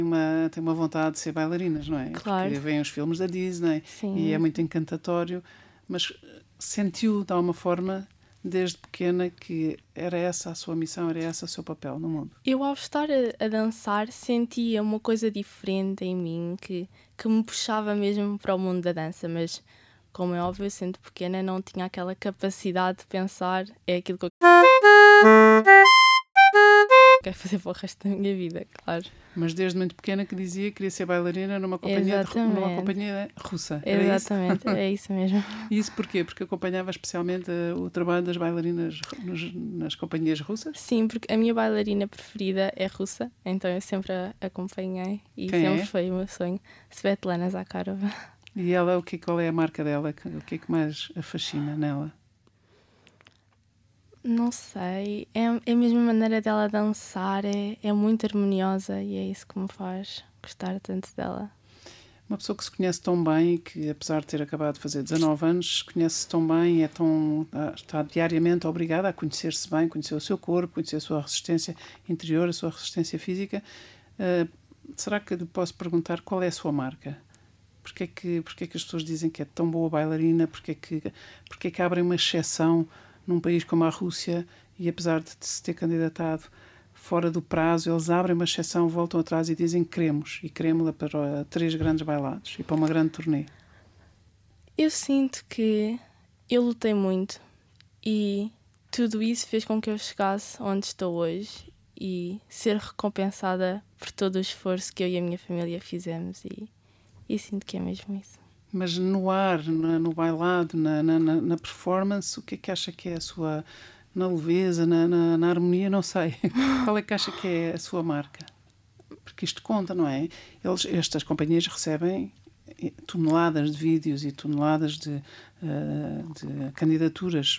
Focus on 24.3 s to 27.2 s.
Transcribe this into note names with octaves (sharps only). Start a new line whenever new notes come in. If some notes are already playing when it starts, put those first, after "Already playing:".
F4
C5
G#4
A3
G4
C6
G5
G#4
C5